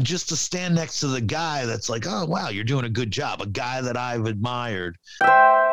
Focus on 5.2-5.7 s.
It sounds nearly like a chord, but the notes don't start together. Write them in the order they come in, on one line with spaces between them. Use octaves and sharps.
G5 E5 C5